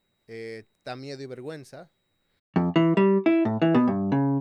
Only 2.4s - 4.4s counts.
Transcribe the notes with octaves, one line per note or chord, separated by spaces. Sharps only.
F2
E3
G3
E4
A2
E3
B2
G2
C#3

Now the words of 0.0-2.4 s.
eh, está miedo y vergüenza.